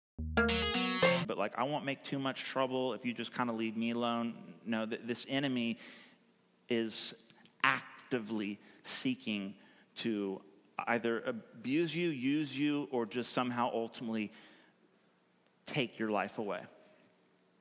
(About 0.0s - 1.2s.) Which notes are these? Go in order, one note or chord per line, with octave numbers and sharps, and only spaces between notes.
D#2
A3 A#3 F6 G#6
F#3
G#4
F#3 B3
D2 C3 F3 C5 C#5 A6